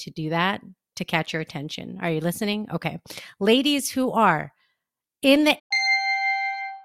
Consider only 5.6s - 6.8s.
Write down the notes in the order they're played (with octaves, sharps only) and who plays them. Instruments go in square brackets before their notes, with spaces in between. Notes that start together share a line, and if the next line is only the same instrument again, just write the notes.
[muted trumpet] G5 [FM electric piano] C7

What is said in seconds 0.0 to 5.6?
to do that to catch your attention. Are you listening? Okay. Ladies who are in the